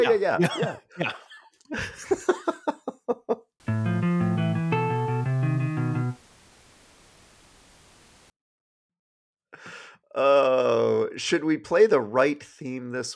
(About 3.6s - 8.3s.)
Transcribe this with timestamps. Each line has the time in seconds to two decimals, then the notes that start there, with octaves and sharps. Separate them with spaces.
3.68 A2
3.86 F3
4.03 F3
4.20 A2
4.38 E3
4.55 E3
4.72 B2 A4
4.90 B2
5.08 B2
5.26 C3
5.43 D#3
5.60 D#3
5.77 B2
5.95 B2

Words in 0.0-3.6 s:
yeah yeah yeah, yeah.